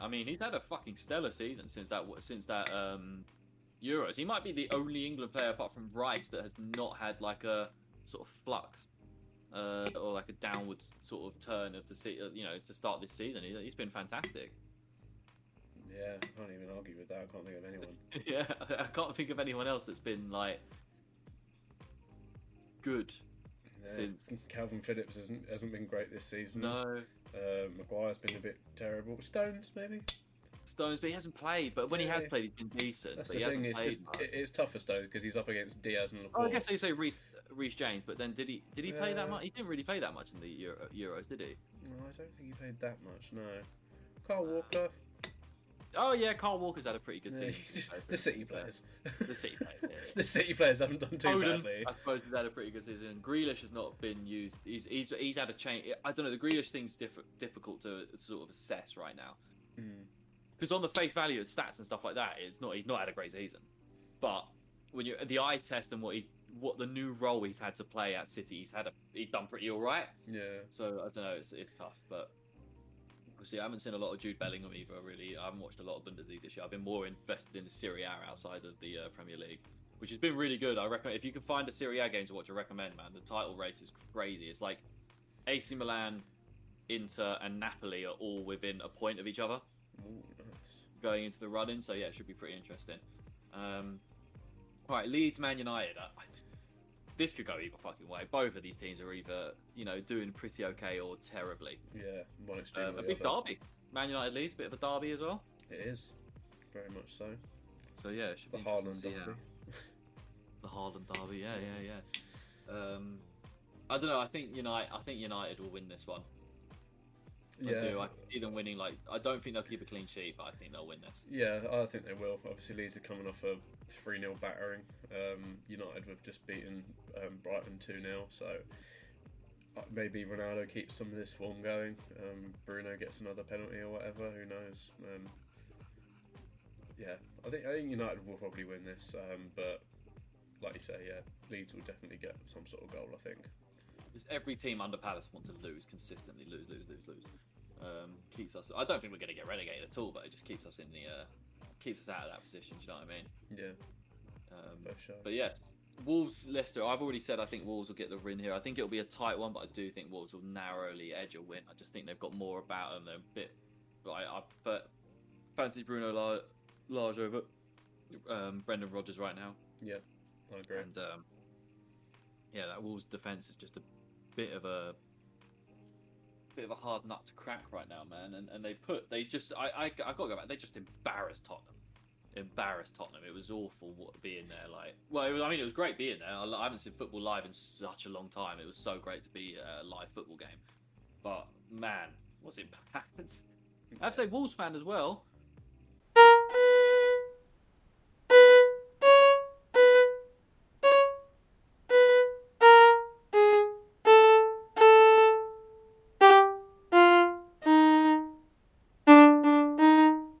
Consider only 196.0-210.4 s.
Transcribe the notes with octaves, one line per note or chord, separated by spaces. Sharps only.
A#4
B4
B4
C#5
B4
C#5
B4
A#4
G#4
A4
A4
G4
F4
D#4
D4
D4
D#4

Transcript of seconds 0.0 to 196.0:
I mean, he's had a fucking stellar season since that since that um, Euros. He might be the only England player apart from Rice that has not had like a sort of flux uh, or like a downwards sort of turn of the se- uh, you know to start this season. He, he's been fantastic. Yeah, I can't even argue with that. I can't think of anyone. yeah, I can't think of anyone else that's been like good. Yeah, Since- Kalvin Phillips hasn't hasn't been great this season. No, Uh, Maguire's been a bit terrible. Stones maybe. Stones, but he hasn't played. But when he has Yeah. played, he's been decent. That's but the he thing. hasn't It's just much. it's tough for Stones because he's up against Dias and Oh, Laporte. I guess you say Reece, Reece James, but then did he did he play that Uh, much? He didn't really play that much in the Euro, Euros, did he? No, I don't think he played that much. No. Carl Walker. Oh yeah, Carl Walker's had a pretty good season. the City players. The City players, yeah, yeah. the City players haven't done too Foden, badly. I suppose he's had a pretty good season. Grealish has not been used. He's he's, he's had a change. I don't know. The Grealish thing's diff- difficult to sort of assess right now Mm. because on the face value of stats and stuff like that, it's not. He's not had a great season. But when you the eye test and what he's what the new role he's had to play at City, he's had a he's done pretty all right. Yeah. So I don't know. It's, it's tough, but see. I haven't seen a lot of Jude Bellingham either. Really, I haven't watched a lot of Bundesliga this year. I've been more invested in the Serie A outside of the uh, Premier League, which has been really good. I recommend if you can find a Serie A game to watch, I recommend. Man, the title race is crazy. It's like AC Milan, Inter, and Napoli are all within a point of each other Ooh, nice. going into the run-in. So yeah, it should be pretty interesting. Um, All right, Leeds, Man United. I, this could go either fucking way. Both of these teams are either you know doing pretty okay or terribly. Yeah, one extreme. Um, a big other. derby. Man United Leeds, bit of a derby as well. It is very much so. So yeah, it should The be Haaland to see how- derby. the Haaland derby. Yeah, yeah, yeah. Um, I don't know. I think United. I think United will win this one. I do. I see them winning. Like I don't think they'll keep a clean sheet, but I think they'll win this. yeah, I think they will. Obviously, Leeds are coming off a three 0 battering. Um, United have just beaten um, Brighton two 0 so uh, maybe Ronaldo keeps some of this form going. Um, Bruno gets another penalty or whatever. Who knows? Um, yeah, I think I think United will probably win this, um, but like you say, yeah, Leeds will definitely get some sort of goal. I think. Every team under Palace want to lose consistently, lose, lose, lose, lose. Um, keeps us. I don't think we're going to get relegated at all, but it just keeps us in the uh, keeps us out of that position. Do you know what I mean? Yeah, Um, for sure. But yes, Wolves Leicester. I've already said I think Wolves will get the win here. I think it'll be a tight one, but I do think Wolves will narrowly edge a win. I just think they've got more about them. They're a bit. But I, I but fancy Bruno La- Lage over um, Brendan Rodgers right now, yeah, I agree. and um, yeah, that Wolves defense is just a bit of a bit of a hard nut to crack right now, man. And and they put they just I I, I got to go back. They just embarrassed Tottenham. Embarrassed Tottenham. It was awful what, being there. Like, well, it was, I mean, it was great being there. I, I haven't seen football live in such a long time. It was so great to be a live football game. But man, was it bad? I have to say, Wolves fan as well.